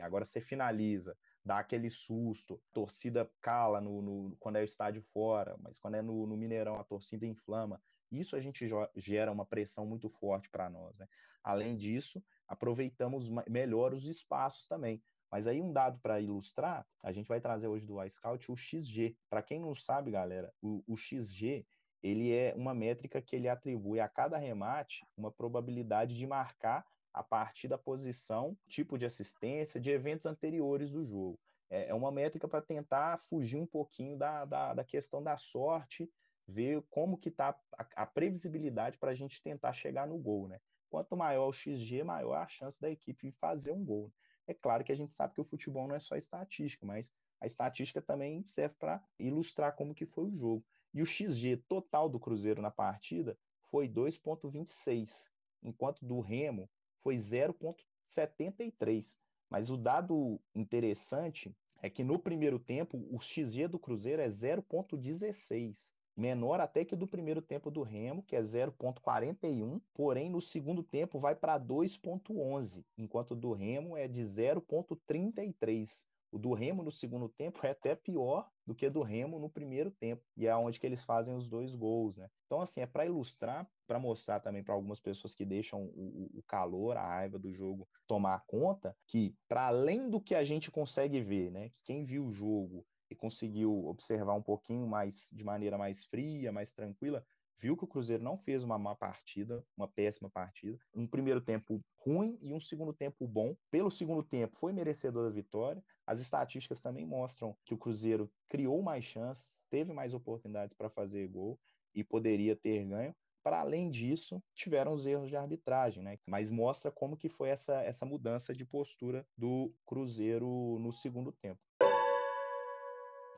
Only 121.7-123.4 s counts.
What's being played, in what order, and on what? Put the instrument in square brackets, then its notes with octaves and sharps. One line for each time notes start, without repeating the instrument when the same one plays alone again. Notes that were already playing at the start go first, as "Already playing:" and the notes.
[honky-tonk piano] B4 C#5 A5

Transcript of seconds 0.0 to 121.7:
Agora você finaliza, dá aquele susto, a torcida cala no, no, quando é o estádio fora, mas quando é no, no Mineirão a torcida inflama. Isso a gente gera uma pressão muito forte para nós. Né? Além disso, aproveitamos melhor os espaços também. Mas aí um dado para ilustrar, a gente vai trazer hoje do iScout o XG. Para quem não sabe, galera, o, o XG ele é uma métrica que ele atribui a cada remate uma probabilidade de marcar a partir da posição, tipo de assistência, de eventos anteriores do jogo. É, é uma métrica para tentar fugir um pouquinho da, da, da, questão da sorte, ver como que está a, a, previsibilidade para a gente tentar chegar no gol, né? Quanto maior o XG, maior a chance da equipe fazer um gol. É claro que a gente sabe que o futebol não é só estatística, mas a estatística também serve para ilustrar como que foi o jogo. E o XG total do Cruzeiro na partida foi 2,26, enquanto do Remo foi 0,73. Mas o dado interessante é que no primeiro tempo o XG do Cruzeiro é 0,16 menor até que do primeiro tempo do Remo, que é 0,41, porém no segundo tempo vai para 2,11, enquanto do Remo é de 0,33. O do Remo no segundo tempo é até pior do que do Remo no primeiro tempo, e é onde que eles fazem os dois gols, né? Então, assim, é para ilustrar, para mostrar também para algumas pessoas que deixam o, o, calor, a raiva do jogo tomar conta, que para além do que a gente consegue ver, né? Que quem viu o jogo e conseguiu observar um pouquinho mais de maneira mais fria, mais tranquila, viu que o Cruzeiro não fez uma má partida, uma péssima partida, um primeiro tempo ruim e um segundo tempo bom. Pelo segundo tempo foi merecedor da vitória. As estatísticas também mostram que o Cruzeiro criou mais chances, teve mais oportunidades para fazer gol e poderia ter ganho. Para além disso, tiveram os erros de arbitragem, né? Mas mostra como que foi essa, essa mudança de postura do Cruzeiro no segundo tempo.